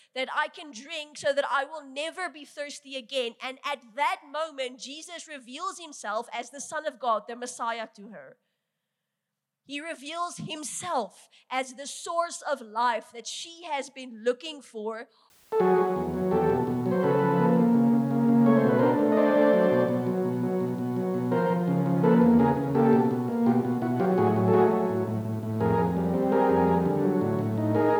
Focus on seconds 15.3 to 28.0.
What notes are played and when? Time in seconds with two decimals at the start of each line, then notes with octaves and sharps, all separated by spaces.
15.52 A4
15.60 F#3 F#4 G#4
15.78 F#3
15.96 E2
16.14 F#3
16.31 E2 G4 A4
16.50 B2
16.67 B2
16.86 F#3
16.91 C5
17.03 C#3 A4 B4
17.22 F3
17.40 A#3
17.56 A#3
17.74 C#3
17.93 C#3
18.11 A#3
18.29 C#3
18.46 A3 C#5
18.57 C5
18.64 B2 B4
18.79 D4 A#4 C5
18.99 A3
19.12 D#5
19.17 D4 C5 D5
19.36 A3
19.53 F#3
19.71 B2
19.89 B2
20.07 F#3
20.25 B2
20.43 F#3
20.60 B2
20.78 B2
20.96 F#3
21.14 B2
21.31 F3 A#4 C5
21.50 F3
21.68 C#3
21.86 F3
22.03 A#3 A4 B4
22.22 E2
22.39 C#3 G#4 A#4
22.57 C#3
22.75 A#3 G4 A4
22.93 B2
23.11 B2
23.28 A#3
23.46 B2 F4 G4
23.65 B2
23.82 B2 E4 F#4
24.00 F#3 F4 G4
24.18 A2 F#4 G#4
24.36 F#3
24.48 A4
24.53 A3 F#4 G#4
24.71 F#3
24.89 A2
25.07 A2
25.25 A2
25.43 A2
25.60 F2 G#4 A#4
25.78 F2
25.97 G3
26.14 C4
26.32 G3 G#4 A#4
26.50 F2
26.68 G3
26.86 D3
27.04 F#3
27.21 A2
27.39 A2
27.58 D#4
27.75 D#4 G#4 A#4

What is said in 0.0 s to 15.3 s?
that I can drink so that I will never be thirsty again. And at that moment, Jesus reveals himself as the Son of God, the Messiah to her. He reveals himself as the source of life that she has been looking for